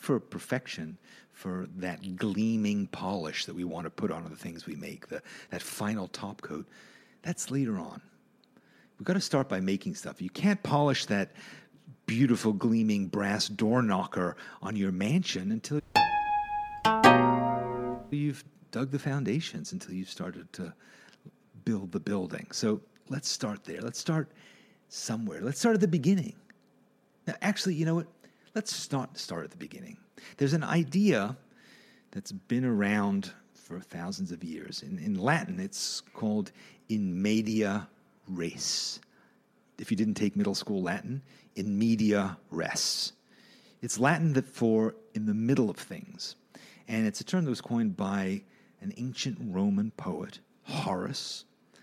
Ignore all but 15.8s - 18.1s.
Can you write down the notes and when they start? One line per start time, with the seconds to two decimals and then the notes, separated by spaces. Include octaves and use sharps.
15.96 G#5 A5
16.85 A3
17.04 B2 G4 C#5 D#5 F5 A#5